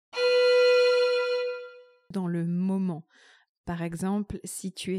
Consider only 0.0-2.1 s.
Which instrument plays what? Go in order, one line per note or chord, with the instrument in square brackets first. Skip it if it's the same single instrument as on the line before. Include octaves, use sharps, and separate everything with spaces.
[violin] B4 F6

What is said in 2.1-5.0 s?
dans le moment. Par exemple, si tu